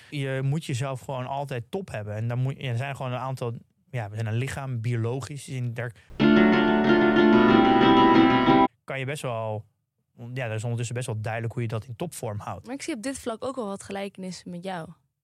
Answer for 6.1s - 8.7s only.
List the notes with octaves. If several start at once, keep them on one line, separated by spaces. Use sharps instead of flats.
A3 D4 F4
F#3
A3 D4 F4
F#3
A3 D4 F4
F#3
A3 D4 F4
B2
G3 C4 E4
B2
G3 C4 E4
B2
G3 C4 E4
B2
G3 C4 E4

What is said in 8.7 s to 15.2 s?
kan je best wel... Ja, dat is ondertussen best wel duidelijk hoe je dat in topvorm houdt. Maar ik zie op dit vlak ook wel wat gelijkenissen met jou.